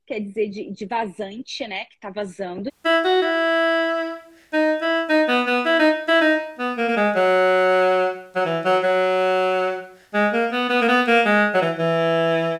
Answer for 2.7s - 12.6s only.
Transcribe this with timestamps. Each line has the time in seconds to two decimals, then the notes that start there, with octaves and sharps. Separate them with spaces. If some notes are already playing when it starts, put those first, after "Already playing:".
2.85 E4
3.04 F#4
3.22 E4
4.53 D#4
4.81 E4
5.09 D#4
5.28 B3
5.46 B3
5.65 E4
5.79 D#4
6.08 E4
6.21 D#4
6.59 B3
6.77 A#3
6.88 A#3
6.96 G#3
7.16 F#3
8.36 F#3
8.45 E3
8.65 F#3
8.83 F#3
10.14 G#3
10.33 A#3
10.52 B3
10.69 B3
10.81 A#3
10.88 B3
11.07 A#3
11.26 G#3
11.54 F#3
11.62 E3
11.79 E3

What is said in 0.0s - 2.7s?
quer dizer de, de vazante, né? Que está vazando,